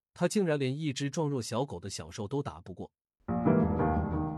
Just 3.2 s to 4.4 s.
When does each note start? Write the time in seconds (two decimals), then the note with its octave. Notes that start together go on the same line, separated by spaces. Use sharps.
3.28 A#1
3.45 G#2 E3 G3 A#3
3.62 E1
3.79 D#2 D#3
3.96 E1
4.13 D#3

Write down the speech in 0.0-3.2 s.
他竟然连一只壮若小狗的小兽都打不过，